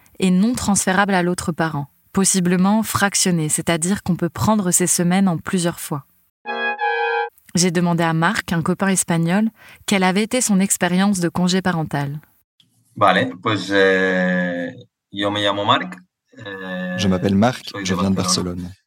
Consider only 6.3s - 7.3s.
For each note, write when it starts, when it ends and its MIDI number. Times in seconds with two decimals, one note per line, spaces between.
6.47 6.70 58
6.47 6.70 67
6.47 6.70 72
6.47 6.70 76
6.47 6.70 80
6.80 7.24 70
6.80 7.24 71
6.80 7.24 79
6.80 7.24 80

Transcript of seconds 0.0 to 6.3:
et non transférable à l'autre parent, possiblement fractionné, c'est-à-dire qu'on peut prendre ces semaines en plusieurs fois.